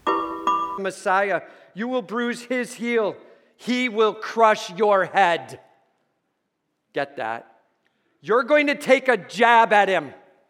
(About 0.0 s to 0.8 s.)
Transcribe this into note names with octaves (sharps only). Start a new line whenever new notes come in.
E4 G4 B4 B5 D6
B5 D6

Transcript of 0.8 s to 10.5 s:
Messiah. You will bruise his heel. He will crush your head. Get that? You're going to take a jab at him.